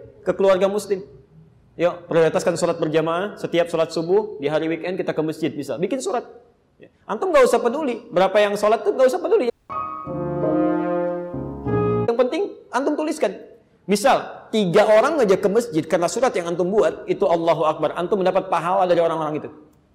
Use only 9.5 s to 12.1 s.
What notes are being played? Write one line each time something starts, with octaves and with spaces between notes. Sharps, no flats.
C#6 D#6
D2 F3
D#4 A#4 C5
C#2
A#1 A#3 G#4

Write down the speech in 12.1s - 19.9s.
Yang penting antum tuliskan. Misal, tiga orang aja ke masjid karena surat yang antum buat, itu Allahu Akbar. Antum mendapat pahala dari orang-orang itu.